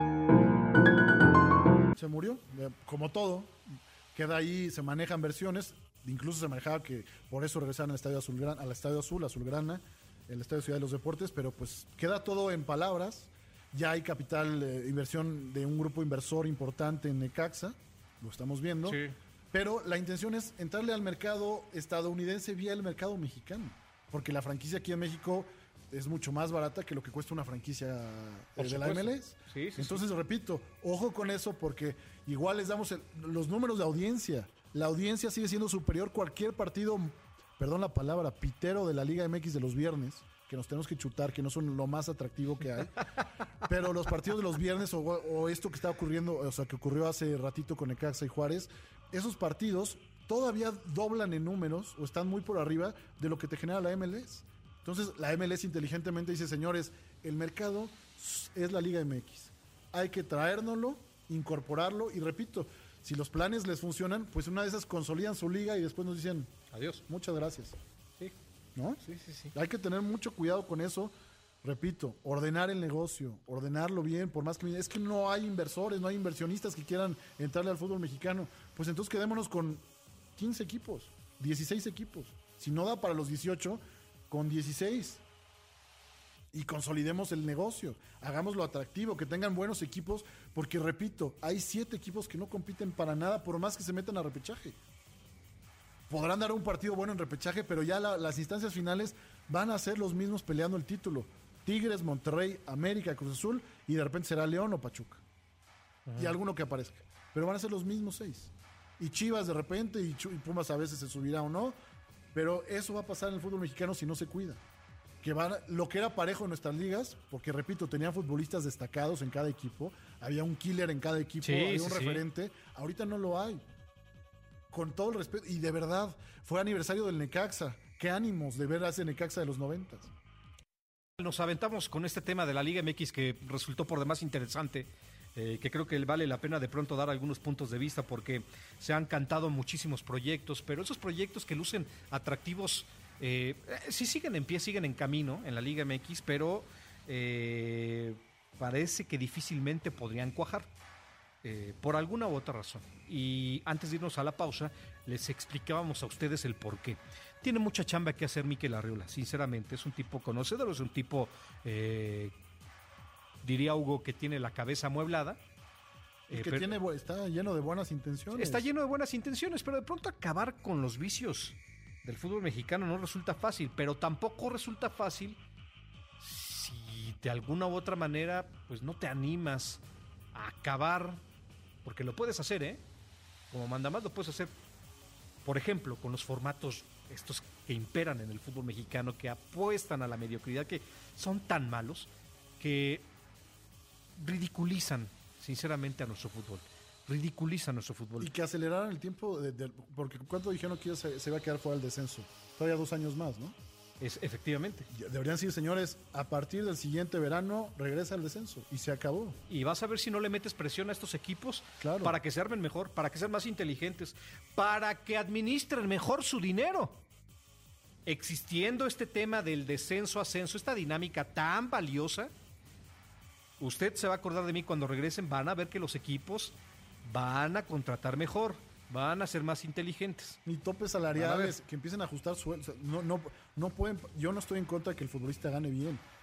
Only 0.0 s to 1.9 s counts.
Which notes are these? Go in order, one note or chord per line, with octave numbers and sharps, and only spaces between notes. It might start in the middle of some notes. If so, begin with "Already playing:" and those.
Already playing: D#2 D#3 G#5
C2 A#2 F3
C2 A#2 F3 F#6
G#6
F#6
F#6
F2 C3 D#3 F#6
C6
C#6
C2 C3 F3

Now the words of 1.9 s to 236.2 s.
Se murió, eh, como todo. Queda ahí, se manejan versiones. Incluso se manejaba que por eso regresaron al Estadio Azulgrana, al Estadio Azul, Azulgrana, el Estadio Ciudad de los Deportes, pero pues queda todo en palabras. Ya hay capital, eh, inversión de un grupo inversor importante en Necaxa, lo estamos viendo. Sí. Pero la intención es entrarle al mercado estadounidense vía el mercado mexicano. Porque la franquicia aquí en México es mucho más barata que lo que cuesta una franquicia eh, Por de la. MLS. Sí, sí, Entonces, repito, ojo con eso porque igual les damos el- los números de audiencia. La audiencia sigue siendo superior cualquier partido, perdón la palabra, pitero de la Liga MX de los viernes, que nos tenemos que chutar, que no son lo más atractivo que hay. Pero los partidos de los viernes o, o esto que está ocurriendo, o sea, que ocurrió hace ratito con Necaxa y Juárez, esos partidos todavía doblan en números o están muy por arriba de lo que te genera la MLS. Entonces, la MLS inteligentemente dice, señores, el mercado es la Liga MX. Hay que traérnoslo, incorporarlo y repito, si los planes les funcionan, pues una de esas consolidan su liga y después nos dicen, Adiós. muchas gracias. Sí, ¿No? sí, sí. sí. Hay que tener mucho cuidado con eso. Repito, ordenar el negocio, ordenarlo bien, por más que es que no hay inversores, no hay inversionistas que quieran entrarle al fútbol mexicano. Pues entonces quedémonos con 15 equipos, 16 equipos. Si no da para los 18, con 16. Y consolidemos el negocio, hagámoslo atractivo, que tengan buenos equipos, porque repito, hay siete equipos que no compiten para nada, por más que se metan a repechaje podrán dar un partido bueno en repechaje, pero ya la- las instancias finales van a ser los mismos peleando el título. Tigres, Monterrey, América, Cruz Azul y de repente será León o Pachuca. Y alguno que aparezca. Pero van a ser los mismos seis. Y Chivas de repente y, y Pumas a veces se subirá o no. Pero eso va a pasar en el fútbol mexicano si no se cuida. Que van, lo que era parejo en nuestras ligas, porque repito, tenían futbolistas destacados en cada equipo, había un killer en cada equipo, Sí, había un sí. referente. Ahorita no lo hay. Con todo el respeto, y de verdad, fue aniversario del Necaxa. Qué ánimos de ver a ese Necaxa de los noventas. Nos aventamos con este tema de la Liga MX que resultó por demás interesante, eh, que creo que vale la pena de pronto dar algunos puntos de vista porque se han cantado muchísimos proyectos, pero esos proyectos que lucen atractivos, eh, sí siguen en pie, siguen en camino en la Liga MX, pero eh, parece que difícilmente podrían cuajar. eh, por alguna u otra razón. Y antes de irnos a la pausa, les explicábamos a ustedes el por qué. Tiene mucha chamba que hacer Miquel Arriola, sinceramente. Es un tipo conocedor, es un tipo, eh, diría Hugo, que tiene la cabeza amueblada. Y Eh, que pero- tiene, está lleno de buenas intenciones. Está lleno de buenas intenciones, pero de pronto acabar con los vicios del fútbol mexicano no resulta fácil, pero tampoco resulta fácil si de alguna u otra manera pues no te animas a acabar, porque lo puedes hacer, ¿eh? Como manda más lo puedes hacer, por ejemplo, con los formatos estos que imperan en el fútbol mexicano, que apuestan a la mediocridad, que son tan malos, que ridiculizan sinceramente a nuestro fútbol. Ridiculizan nuestro fútbol. Y que aceleraran el tiempo, de- de- porque ¿cuánto dijeron que se, se iba a quedar fuera del descenso? Todavía dos años más, ¿no? Es, efectivamente. Deberían decir, señores, a partir del siguiente verano regresa el descenso. Y se acabó. Y vas a ver si no le metes presión a estos equipos Claro. para que se armen mejor, para que sean más inteligentes, para que administren mejor su dinero. Existiendo este tema del descenso-ascenso, esta dinámica tan valiosa, usted se va a acordar de mí cuando regresen, van a ver que los equipos van a contratar mejor, van a ser más inteligentes. Ni topes salariales, que empiecen a ajustar sueldos. No, no, no pueden, yo no estoy en contra de que el futbolista gane bien,